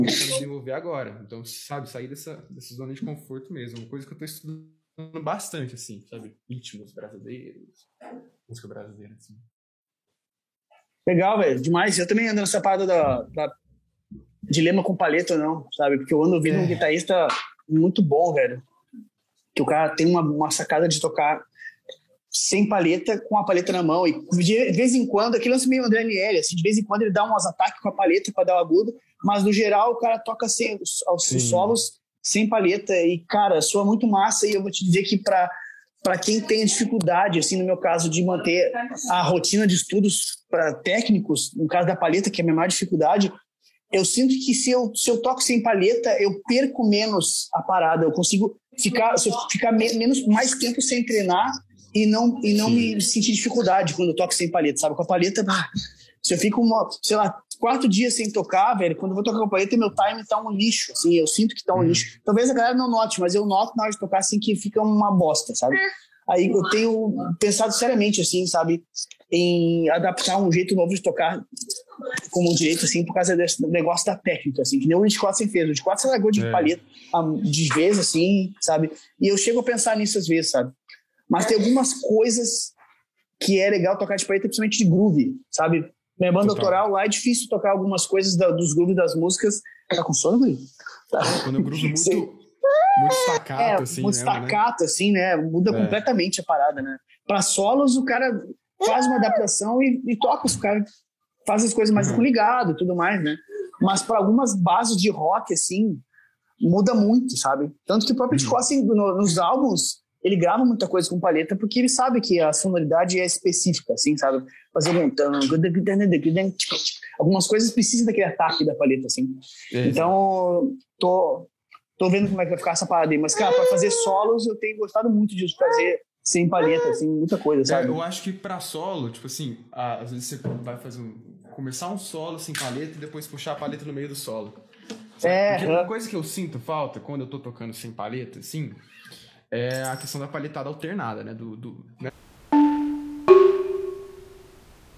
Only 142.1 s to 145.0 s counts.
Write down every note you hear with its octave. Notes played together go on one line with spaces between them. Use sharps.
D4
F#4 G4